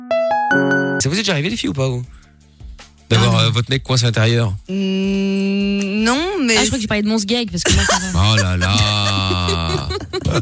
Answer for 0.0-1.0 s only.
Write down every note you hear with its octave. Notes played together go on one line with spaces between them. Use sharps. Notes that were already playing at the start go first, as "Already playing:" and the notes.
Already playing: B3
E5
G#5
C#3 F#3 C#4 F#6
F#6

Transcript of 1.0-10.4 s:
Ça vous est déjà arrivé les filles ou pas vous? D'avoir euh, votre mec coincé à l'intérieur. Mm, non, mais, Ah, je crois que tu parlais de mon gag parce que moi, ça va. Oh là là.